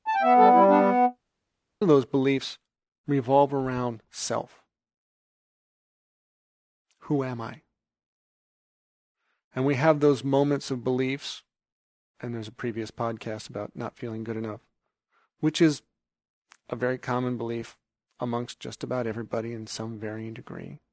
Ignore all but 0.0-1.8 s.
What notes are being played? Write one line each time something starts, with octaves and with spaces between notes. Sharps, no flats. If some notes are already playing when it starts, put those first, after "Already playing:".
A5
G5
B3 E5
G3 A4
G3 E4
B3 D4